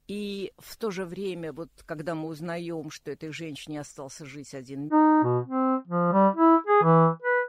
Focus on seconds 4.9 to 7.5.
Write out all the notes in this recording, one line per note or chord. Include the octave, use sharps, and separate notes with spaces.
D#4
B2
C4
F3
G3
E4
G#4
E3
B4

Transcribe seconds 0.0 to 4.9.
И в то же время, вот когда мы узнаем, что этой женщине остался жить один